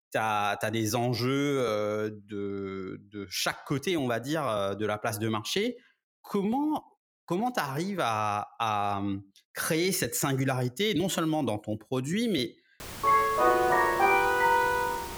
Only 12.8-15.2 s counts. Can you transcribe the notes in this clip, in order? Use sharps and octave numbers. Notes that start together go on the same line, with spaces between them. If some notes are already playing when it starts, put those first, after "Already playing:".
A4 C#5 C#6 C7
B3 F4 F#4 B4 D#5
A#4 C#5 D5 E5 B5 D6 A#6
G4 B4 G5 D#6
A#5 B6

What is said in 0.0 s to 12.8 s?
tu as, des enjeux euh, de, de chaque côté, on va dire, de la place de marché. Comment Comment tu arrives à, hum, créer cette singularité, non seulement dans ton produit, mais